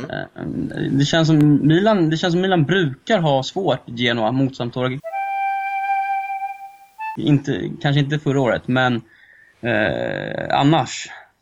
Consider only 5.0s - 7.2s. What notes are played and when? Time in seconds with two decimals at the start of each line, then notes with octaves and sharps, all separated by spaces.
5.04 E5
5.11 G5
6.99 A5